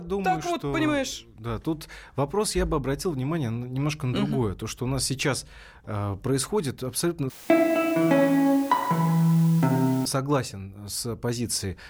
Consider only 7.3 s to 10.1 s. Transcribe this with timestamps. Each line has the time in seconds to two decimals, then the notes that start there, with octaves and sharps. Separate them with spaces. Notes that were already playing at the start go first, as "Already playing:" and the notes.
7.50 E4
7.76 E4
7.96 E3
8.11 C#4
8.71 B5
8.91 E3
9.63 C3